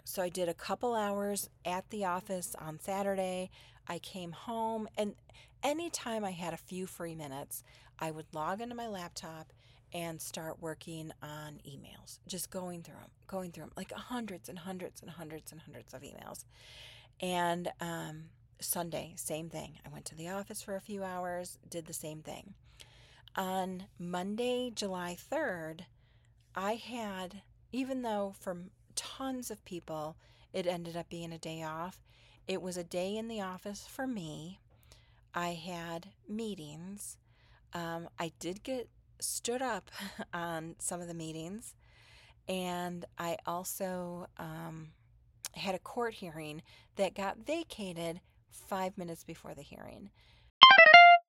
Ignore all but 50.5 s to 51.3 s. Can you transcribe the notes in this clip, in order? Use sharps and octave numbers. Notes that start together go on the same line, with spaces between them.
C6
G5
E5
D#5
F5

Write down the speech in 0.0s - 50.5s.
So I did a couple hours at the office on Saturday. I came home, and anytime I had a few free minutes, I would log into my laptop and start working on emails, just going through them, going through them, like hundreds and hundreds and hundreds and hundreds of emails. And um, Sunday, same thing. I went to the office for a few hours, did the same thing. On Monday, July 3rd, I had, even though for tons of people it ended up being a day off, it was a day in the office for me. I had meetings. Um, I did get stood up on some of the meetings, and I also um, had a court hearing that got vacated five minutes before the hearing.